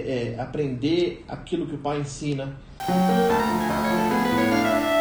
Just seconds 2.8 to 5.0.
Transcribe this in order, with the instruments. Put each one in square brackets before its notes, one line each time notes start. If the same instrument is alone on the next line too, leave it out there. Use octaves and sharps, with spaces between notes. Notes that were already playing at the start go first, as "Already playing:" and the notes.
Already playing: [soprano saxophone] G5
[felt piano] F#3
A#3
[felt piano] D2 [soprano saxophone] A5
[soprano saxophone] A#5
[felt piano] F3
[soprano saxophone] G#5
[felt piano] D2 [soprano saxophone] D#5
[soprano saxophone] C#5
[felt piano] F3
[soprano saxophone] A4
[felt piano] B3 [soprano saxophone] G#4
[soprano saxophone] B4
[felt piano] A2
[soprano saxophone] C#5
[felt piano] D4 [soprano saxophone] F5
[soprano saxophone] E5
[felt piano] D4
[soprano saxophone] E5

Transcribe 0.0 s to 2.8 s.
é, aprender aquilo que o pai ensina,